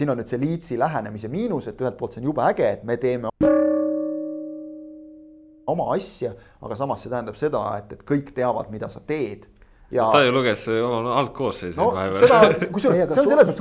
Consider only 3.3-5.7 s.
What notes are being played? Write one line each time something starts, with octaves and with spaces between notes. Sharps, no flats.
D#4 C#5 D5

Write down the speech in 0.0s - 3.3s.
siin on nüüd see Leedsi lähenemise miinus, et ühelt poolt see on jube äge, et me teeme